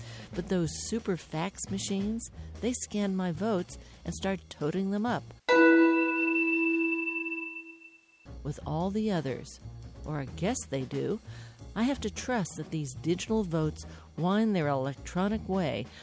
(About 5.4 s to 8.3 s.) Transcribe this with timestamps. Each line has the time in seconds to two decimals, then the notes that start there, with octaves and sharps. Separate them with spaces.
5.49 E4 B4 B5 E7